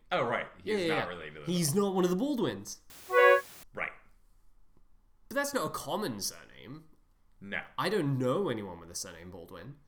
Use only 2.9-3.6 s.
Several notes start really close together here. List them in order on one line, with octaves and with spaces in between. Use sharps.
F#4 B4 C#5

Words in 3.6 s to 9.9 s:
right. But that's not a common surname. No. I don't know anyone with the surname Baldwin.